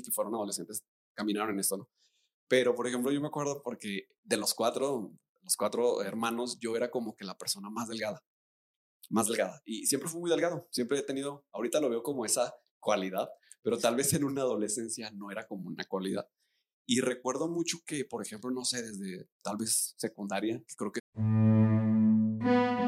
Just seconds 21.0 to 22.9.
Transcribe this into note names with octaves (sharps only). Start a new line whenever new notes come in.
A2
B3